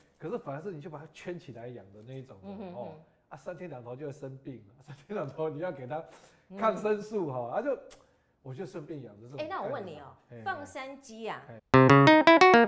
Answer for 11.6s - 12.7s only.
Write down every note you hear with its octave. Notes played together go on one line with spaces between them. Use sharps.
C3
C#3
D#4
E4
F#4
A#3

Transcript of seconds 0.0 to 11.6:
可是反而是你就把它圈起来养的那一种哦，啊，三天两头就会生病，三天两头你要给它抗生素哈，嗯、啊就我就顺便养的这种。哎、欸，那我问你哦、放山鸡啊，